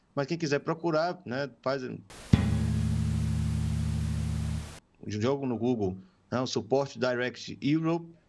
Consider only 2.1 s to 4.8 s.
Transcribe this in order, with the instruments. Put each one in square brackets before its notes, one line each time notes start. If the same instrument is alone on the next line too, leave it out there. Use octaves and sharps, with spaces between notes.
[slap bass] D#2 A2 G#3